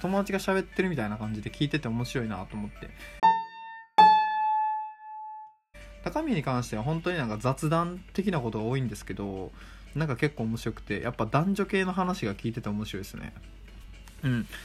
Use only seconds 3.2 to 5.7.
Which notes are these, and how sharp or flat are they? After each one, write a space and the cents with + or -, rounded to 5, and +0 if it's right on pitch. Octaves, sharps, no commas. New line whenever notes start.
A5 +40
A5 -35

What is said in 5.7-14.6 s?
高見に関しては本当になんか雑談的なことが多いんですけど、なんか結構面白くて、やっぱ男女系の話が聞いてて面白いですね。うん。